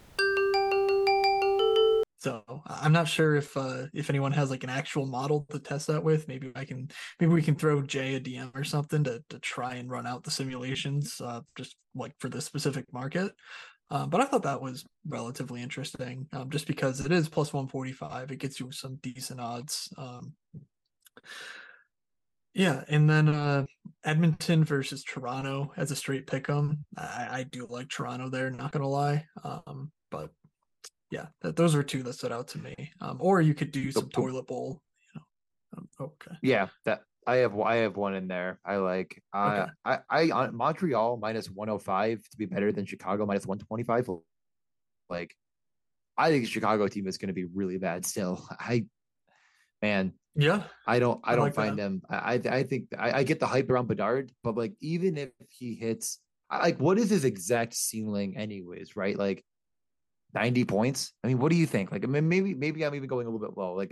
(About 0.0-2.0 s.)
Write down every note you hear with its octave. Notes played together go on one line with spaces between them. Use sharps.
G4 G6
G4
G5
G4
G4
G5
G5
G4
A4
A4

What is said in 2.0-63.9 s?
so I'm not sure if uh, if anyone has like an actual model to test that with. Maybe I can maybe we can throw Jay a DM or something to to try and run out the simulations uh, just like for this specific market. Uh, but I thought that was relatively interesting, um, just because it is plus 145. It gets you some decent odds. Um, yeah, and then uh, Edmonton versus Toronto as a straight pick 'em. I, I do like Toronto there, not gonna lie. Um, but yeah, that, those are two that stood out to me. Um, or you could do some toilet bowl. You know. Um, okay. Yeah, that I have. I have one in there. I like. Uh, okay. I I on Montreal minus one hundred five to be better than Chicago minus one twenty five. Like, I think the Chicago team is going to be really bad still. I, man. Yeah. I don't. I, I don't like find that. them. I I think I, I get the hype around Bedard, but like even if he hits like what is his exact ceiling, anyways? Right, like 90 points. I mean, what do you think? Like, I mean, maybe maybe I'm even going a little bit low. Like,